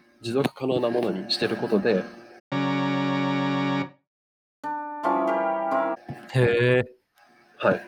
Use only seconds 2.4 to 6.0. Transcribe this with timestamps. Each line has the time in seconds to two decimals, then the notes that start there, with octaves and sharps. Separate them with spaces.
2.52 C#3 F#3 C#4 D5 A#5
4.64 D4
5.03 E3 F3 G3 C#4
5.27 G4 A#4
5.71 D#3 C4 E4 A#4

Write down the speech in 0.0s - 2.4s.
持続可能なものにしてることで、